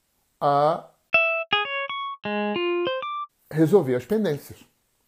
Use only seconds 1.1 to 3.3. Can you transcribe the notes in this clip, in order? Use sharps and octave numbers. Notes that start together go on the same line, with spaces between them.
E5
G#4
C#5
C#6
G#3
F4
C5
D6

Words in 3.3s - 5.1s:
resolver as pendências,